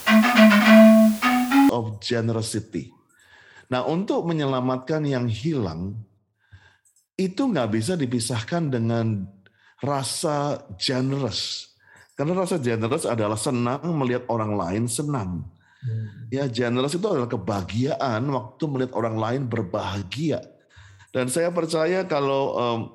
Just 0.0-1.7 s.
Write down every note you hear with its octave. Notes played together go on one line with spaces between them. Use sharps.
A3
B3
A3
G#3
B3
A3
B3
C#4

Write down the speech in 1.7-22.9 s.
of generosity. Nah untuk menyelamatkan yang hilang, itu nggak bisa dipisahkan dengan rasa generous. Karena rasa generous adalah senang melihat orang lain senang. Hmm. Ya, generous itu adalah kebahagiaan waktu melihat orang lain berbahagia. Dan saya percaya kalau um,